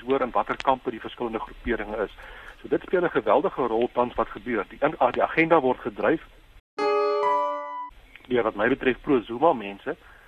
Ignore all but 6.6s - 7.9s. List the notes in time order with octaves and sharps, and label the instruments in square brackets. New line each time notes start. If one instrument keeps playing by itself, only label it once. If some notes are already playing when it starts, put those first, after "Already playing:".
[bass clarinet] D4 [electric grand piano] G#4
[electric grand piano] B5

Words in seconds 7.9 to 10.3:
deur wat my betref pro Zuma mense